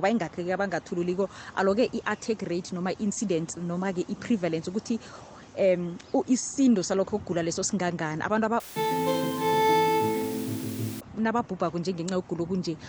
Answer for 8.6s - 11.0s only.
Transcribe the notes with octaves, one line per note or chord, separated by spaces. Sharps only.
E3 A4
C4
E4 C5
E3
C4 A4
E3
E4
E4
A2
C4
A2
A2
A2
A2